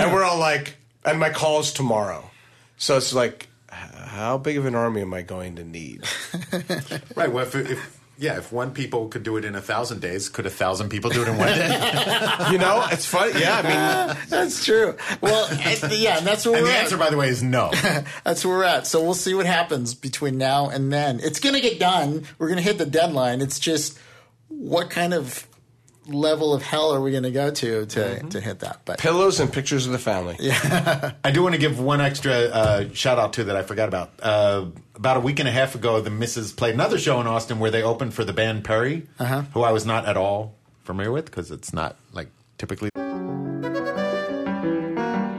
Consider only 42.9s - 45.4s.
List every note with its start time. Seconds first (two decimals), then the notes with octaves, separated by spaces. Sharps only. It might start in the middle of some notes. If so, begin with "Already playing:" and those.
42.95 C#4 G4
43.12 F#3
43.29 C#3
43.45 E4
43.62 E4 B4
43.74 C#5
43.79 B3
43.85 C#5
43.96 G3 D5
44.13 G4
44.29 C#4
44.46 G3
44.63 E3
44.80 E3
44.96 A#3 F#4
45.14 G3